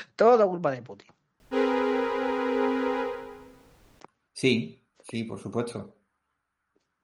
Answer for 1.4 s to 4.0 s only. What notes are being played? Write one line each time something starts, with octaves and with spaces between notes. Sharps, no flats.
C4 G#4 A#4 B4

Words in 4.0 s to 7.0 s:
Sí, sí, por supuesto.